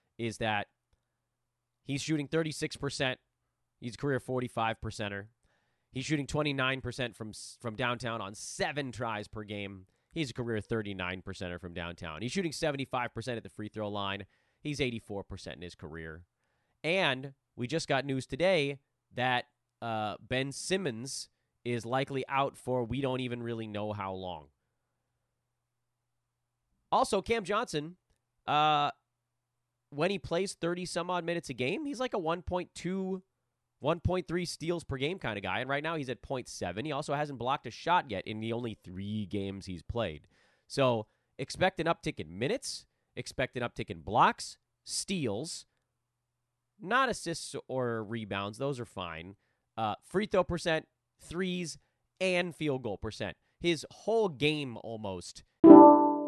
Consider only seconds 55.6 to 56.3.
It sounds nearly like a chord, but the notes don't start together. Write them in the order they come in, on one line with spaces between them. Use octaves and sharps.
E4 G4 D4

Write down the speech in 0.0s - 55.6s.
Is that he's shooting 36 percent. He's a career 45 percenter. He's shooting 29 percent from from downtown on seven tries per game. He's a career 39 percenter from downtown. He's shooting 75% at the free throw line. He's 84% in his career. And we just got news today that uh, Ben Simmons is likely out for we don't even really know how long. Also, Cam Johnson, uh, when he plays 30 some odd minutes a game, he's like a 1.2, 1.3 steals per game kind of guy. And right now he's at 0.7. He also hasn't blocked a shot yet in the only three games he's played. So expect an uptick in minutes, expect an uptick in blocks, steals, not assists or rebounds. Those are fine. Uh, free throw percent, threes, and field goal percent. His whole game almost